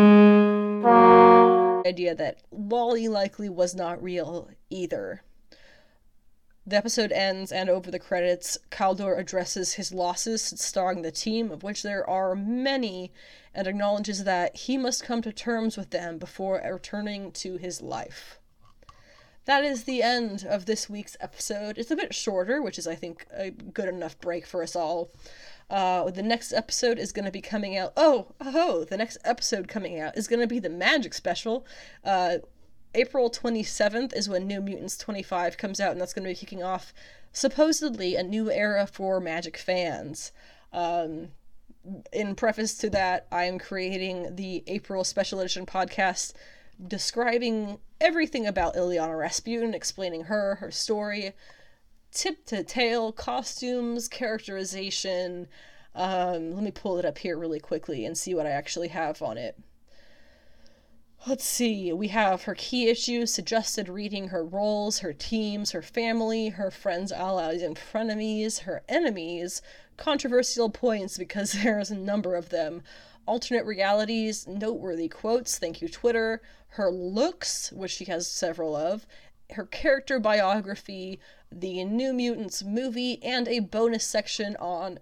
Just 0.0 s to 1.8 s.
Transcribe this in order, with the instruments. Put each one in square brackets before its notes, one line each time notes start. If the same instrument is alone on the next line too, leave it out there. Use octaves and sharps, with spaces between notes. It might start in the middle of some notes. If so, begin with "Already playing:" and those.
Already playing: [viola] G#3
[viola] F#3 [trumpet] A#3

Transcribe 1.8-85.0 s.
idea that Wally likely was not real either. The episode ends, and over the credits, Kaldur addresses his losses, starring the team, of which there are many, and acknowledges that he must come to terms with them before returning to his life that is the end of this week's episode. It's a bit shorter, which is, I think, a good enough break for us all. Uh, the next episode is going to be coming out. Oh, oh, the next episode coming out is going to be the Magik special. Uh, April 27th is when New Mutants 25 comes out, and that's going to be kicking off supposedly a new era for Magik fans. Um, in preface to that, I am creating the April special edition podcast describing everything about Illyana Rasputin, explaining her, her story, tip to tail, costumes, characterization. Um, let me pull it up here really quickly and see what I actually have on it. Let's see, we have her key issues, suggested reading her roles, her teams, her family, her friends, allies, and frenemies, her enemies, controversial points because there's a number of them, alternate realities, noteworthy quotes, thank you, Twitter, her looks, which she has several of, her character biography, the New Mutants movie, and a bonus section on